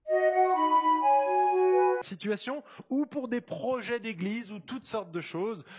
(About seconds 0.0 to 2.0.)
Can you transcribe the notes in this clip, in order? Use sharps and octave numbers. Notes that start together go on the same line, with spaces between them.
F#4 D#5
F#4 F#5
C#6
D#4 B5
D#4
C#5 G#5
F#4
F#4
B4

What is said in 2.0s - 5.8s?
situations ou pour des projets d'église ou toutes sortes de choses.